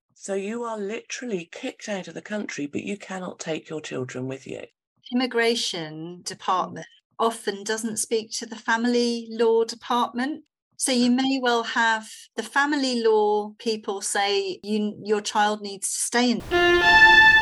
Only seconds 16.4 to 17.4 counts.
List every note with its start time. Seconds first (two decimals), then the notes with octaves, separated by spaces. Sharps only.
16.52 F4
16.84 A5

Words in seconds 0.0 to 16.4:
So you are literally kicked out of the country, but you cannot take your children with you. Immigration department often doesn't speak to the family law department. So you mm. may well have the family law people say you, your child needs to stay in